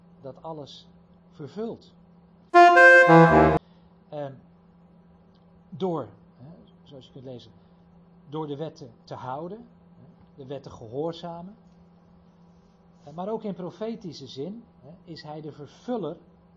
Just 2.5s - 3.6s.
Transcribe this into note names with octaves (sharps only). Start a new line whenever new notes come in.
F4
C5
E3
D#2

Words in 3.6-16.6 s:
Uh, door, hè, zoals je kunt lezen, door de wetten te houden, de wetten gehoorzamen. Maar ook in profetische zin is hij de vervuller